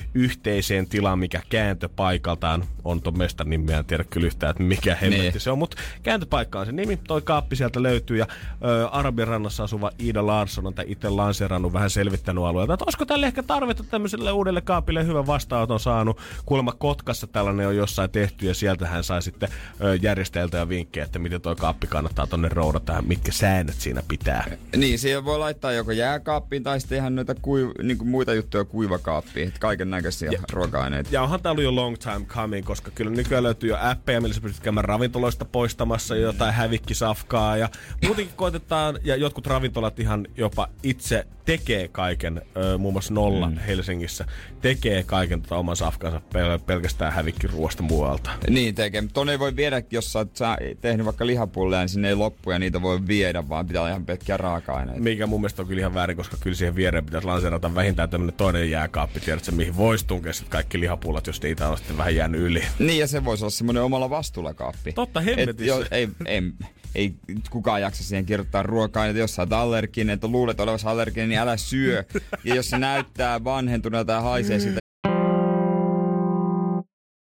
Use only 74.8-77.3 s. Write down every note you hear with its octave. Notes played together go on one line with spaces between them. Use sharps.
F3 G3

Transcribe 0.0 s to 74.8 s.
yhteiseen tilaan, mikä kääntöpaikaltaan on ton mestan nimi, mä en tiedä kyllä yhtään, että mikä hemmetti Niin. se on, mutta kääntöpaikka on se nimi, toi kaappi sieltä löytyy ja ö, Arabian rannassa asuva Ida Larsson on tämän itse lanseerannut, vähän selvittänyt alueelta, että olisiko tälle ehkä tarvetta tämmöiselle uudelle kaapille, hyvän vastaanoton saanut. Kuulemma Kotkassa tällainen on jossain tehty ja sieltä hän sai sitten järjestäjältä ja vinkkejä, että miten toi kaappi kannattaa tonne roudata ja mitkä säännöt siinä pitää. Niin, siihen voi laittaa joko jääkaappiin tai sitten ihan noita kuiv- niinku muita juttuja kuivakaappiin. Että kaiken näköisiä ruoka-aineita. Ja onhan tää ollut jo long time coming, koska kyllä nykyään löytyy jo appeja, millä sä pystyt käymään ravintoloista poistamassa jotain hävikkisafkaa. Ja muutenkin koitetaan, ja jotkut ravintolat ihan jopa itse tekee kaiken, ö, muun muassa Nolla mm. Helsingissä, tekee kaiken tota oman safkansa pel- pelkästään hävikkiruosta muualta. Niin tekee, mutta tonne ei voi viedä, jos sä oot sä tehnyt vaikka lihapulleja, niin sinne ei loppu ja niitä voi viedä, vaan pitää olla ihan pelkkiä raaka-aineita. Mikä mun mielestä on kyllä ihan väärin, koska kyllä siihen viereen pitäisi lanseerata vähintään tämmönen toinen jääkaappi, tiedätkö, mihin voisi tunkea kaikki lihapullat, jos niitä on sitten vähän jäänyt yli. Niin, ja se voisi olla semmoinen omalla vastuulla kaappi. Totta Et hemmetissä. jo, ei, ei, ei kukaan jaksa siihen kirjoittaa ruoka-aineita. Jos sä oot allerginen, että luulet olevasi allerginen, niin älä syö. Ja jos se näyttää vanhentuneelta ja haisee siltä,